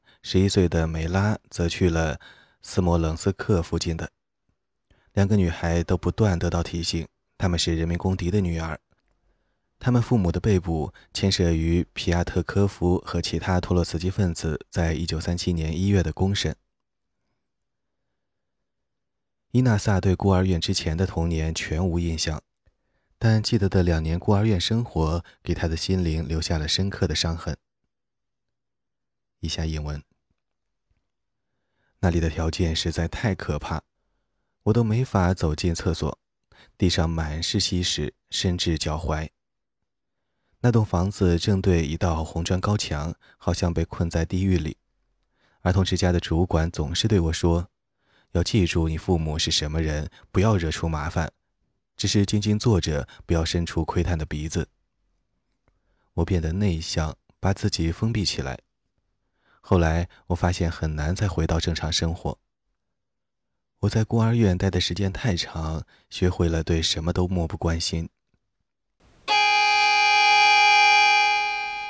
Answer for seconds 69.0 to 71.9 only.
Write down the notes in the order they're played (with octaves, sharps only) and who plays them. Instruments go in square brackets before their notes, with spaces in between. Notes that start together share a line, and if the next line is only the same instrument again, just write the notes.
[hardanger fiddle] G#4 G5